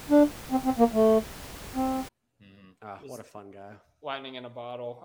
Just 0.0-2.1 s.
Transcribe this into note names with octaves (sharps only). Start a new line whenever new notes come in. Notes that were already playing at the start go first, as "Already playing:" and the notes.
D4
C4
C4
A#3
A3
C4